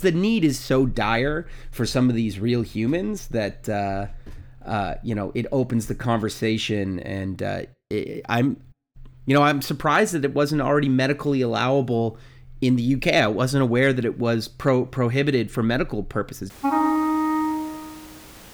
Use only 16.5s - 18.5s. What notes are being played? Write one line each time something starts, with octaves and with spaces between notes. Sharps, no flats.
C#4
D#4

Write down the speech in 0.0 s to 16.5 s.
the need is so dire for some of these real humans that uh, uh, you know it opens the conversation, and uh, it, I'm you know I'm surprised that it wasn't already medically allowable in the UK. I wasn't aware that it was pro- prohibited for medical purposes.